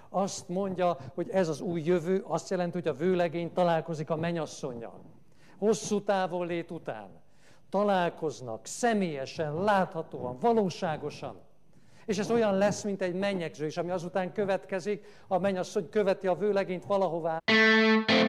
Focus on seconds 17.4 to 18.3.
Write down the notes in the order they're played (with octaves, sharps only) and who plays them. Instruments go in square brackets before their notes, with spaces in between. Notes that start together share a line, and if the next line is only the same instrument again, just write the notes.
[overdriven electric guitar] A3
A3 C4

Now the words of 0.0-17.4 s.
Azt mondja, hogy ez az új jövő, azt jelenti, hogy a vőlegény találkozik a menyasszonyjal. Hosszú lét után találkoznak személyesen, láthatóan, valóságosan. És ez olyan lesz, mint egy mennyegző, ami azután következik, a mennyasszony követi a vőlegényt, valahová